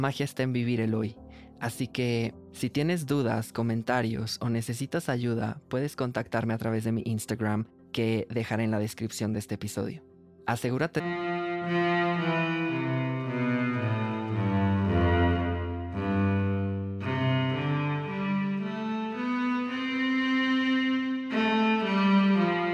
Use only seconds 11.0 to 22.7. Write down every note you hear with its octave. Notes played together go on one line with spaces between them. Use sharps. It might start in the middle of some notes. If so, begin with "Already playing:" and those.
Already playing: F3
F3
E3
C3
B2
A2
G2
F2
G2
C3
D3
G3
A3
B3
C4
A3
G3
F3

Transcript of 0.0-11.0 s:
magia está en vivir el hoy, así que si tienes dudas, comentarios o necesitas ayuda, puedes contactarme a través de mi Instagram que dejaré en la descripción de este episodio. Asegúrate